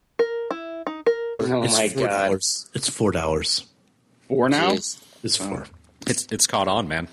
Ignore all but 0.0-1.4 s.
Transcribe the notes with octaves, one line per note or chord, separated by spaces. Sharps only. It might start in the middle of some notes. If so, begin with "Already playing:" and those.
A#4
E4
D#4
A#4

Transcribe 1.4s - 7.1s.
Oh my four God. dollars. It's four dollars. four now. Jeez. It's four. It's it's caught on, man.